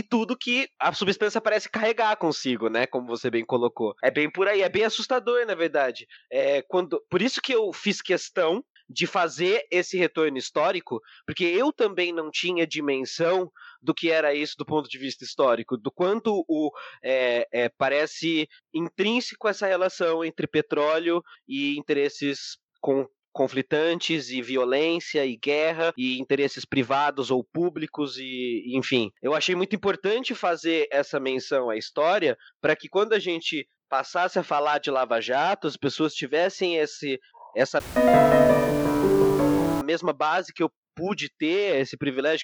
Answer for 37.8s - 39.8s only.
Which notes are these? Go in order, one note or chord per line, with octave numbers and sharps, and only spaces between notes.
B3 D#5
F5
D2 E5
E5
B3 D#5
D#5
D2 D5
D3
D2
G3
D2
G2 C#5
E3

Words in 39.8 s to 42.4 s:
mesma base que eu pude ter, esse privilégio